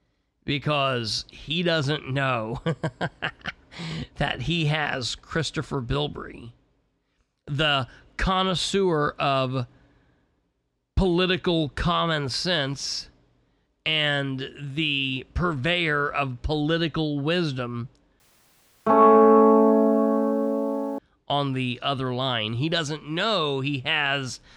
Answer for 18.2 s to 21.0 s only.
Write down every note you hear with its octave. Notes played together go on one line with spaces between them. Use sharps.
A3 C#4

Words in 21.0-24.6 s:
on the other line. He doesn't know he has